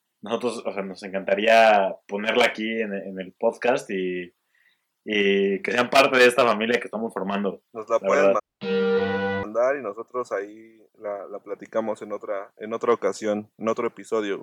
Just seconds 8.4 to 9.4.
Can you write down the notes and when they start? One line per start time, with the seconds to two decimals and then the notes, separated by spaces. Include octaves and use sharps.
8.63 G3 A#4
8.97 G2 B4